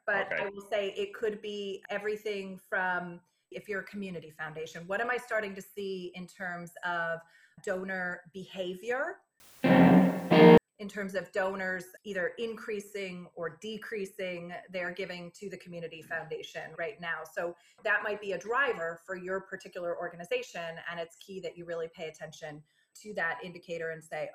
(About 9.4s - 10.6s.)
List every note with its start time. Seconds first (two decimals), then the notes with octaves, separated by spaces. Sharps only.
9.64 F#2 C#3 F3 C4
10.31 D#3 F3 A#3 F4 A#4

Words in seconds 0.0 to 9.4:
But Okay. I will say it could be everything from if you're a community foundation, what am I starting to see in terms of donor behavior?